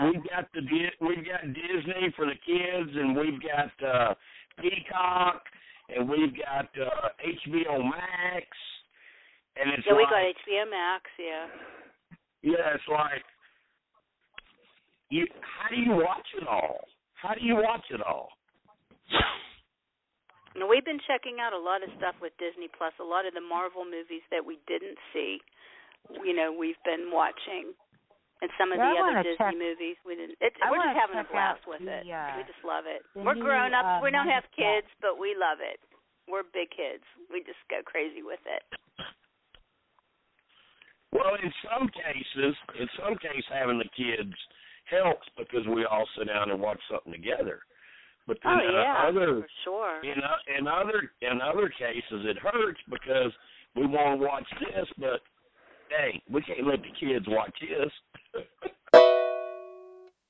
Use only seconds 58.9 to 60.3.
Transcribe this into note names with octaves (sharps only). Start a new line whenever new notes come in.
F#4 A#4 B4 D#5 E5